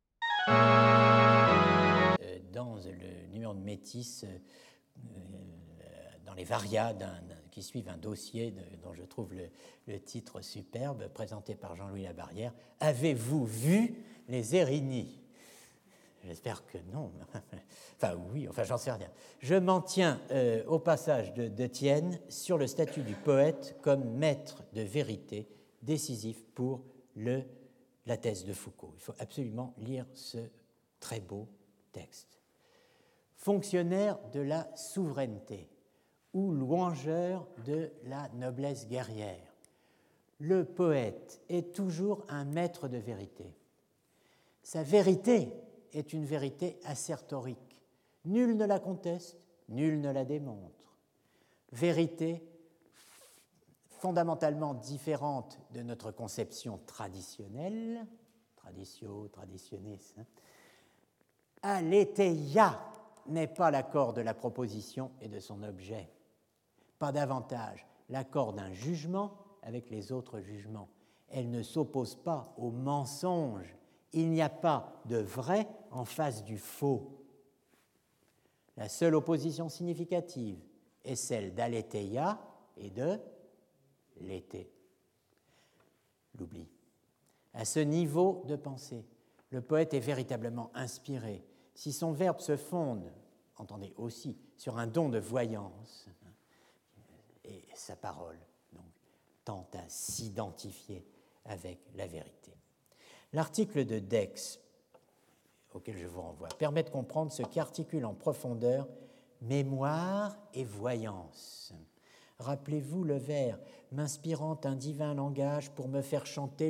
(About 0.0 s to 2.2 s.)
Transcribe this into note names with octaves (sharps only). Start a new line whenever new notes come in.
A#5
G#5
F#5
A#2 G#3 C#5 E5
F#2 E3 G#3 B4 D#5
A#4 C#5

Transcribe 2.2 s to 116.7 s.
euh, dans le numéro de Métis, euh, dans les varias qui suivent un dossier dont je trouve le, titre superbe, présenté par Jean-Louis Labarrière. Avez-vous vu les Érinies J'espère que non. enfin, oui, enfin, j'en sais rien. Je m'en tiens euh, au passage de, de Tienne sur le statut du poète comme maître de vérité décisif pour le la thèse de Foucault. Il faut absolument lire ce très beau texte. Fonctionnaire de la souveraineté ou louangeur de la noblesse guerrière, le poète est toujours un maître de vérité. Sa vérité est une vérité assertorique. Nul ne la conteste, nul ne la démontre. Vérité fondamentalement différente de notre conception traditionnelle, traditio, traditionnis, hein, n'est pas l'accord de la proposition et de son objet, pas davantage l'accord d'un jugement avec les autres jugements. Elle ne s'oppose pas au mensonge. Il n'y a pas de vrai en face du faux. La seule opposition significative est celle d'aletheia et de l'été. L'oubli. À ce niveau de pensée, le poète est véritablement inspiré. Si son verbe se fonde, entendez aussi, sur un don de voyance, et sa parole donc, tend à s'identifier avec la vérité. L'article de Dex, auquel je vous renvoie, permet de comprendre ce qui articule en profondeur mémoire et voyance. Rappelez-vous le vers, m'inspirant un divin langage pour me faire chanter